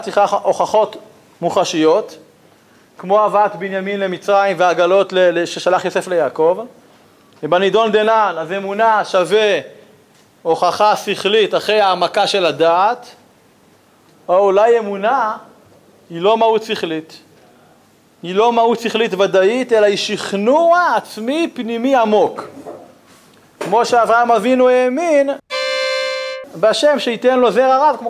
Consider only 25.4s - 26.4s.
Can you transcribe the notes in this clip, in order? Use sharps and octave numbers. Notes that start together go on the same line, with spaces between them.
C5 D5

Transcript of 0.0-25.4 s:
צריכה הוכחות מוחשיות, כמו הבאת בנימין למצרים והעגלות ששלח יוסף ליעקב, ובנידון דנן, אז אמונה שווה הוכחה שכלית אחרי העמקה של הדעת, או אולי אמונה היא לא מהות שכלית. היא לא מהות שכלית ודאית, אלא היא שכנוע עצמי פנימי עמוק. כמו שאברהם אבינו האמין